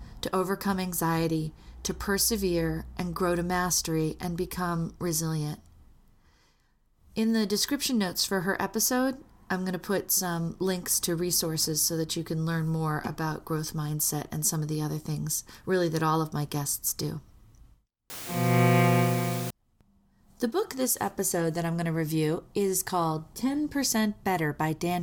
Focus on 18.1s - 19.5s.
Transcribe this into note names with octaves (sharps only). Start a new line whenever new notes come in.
B2 F3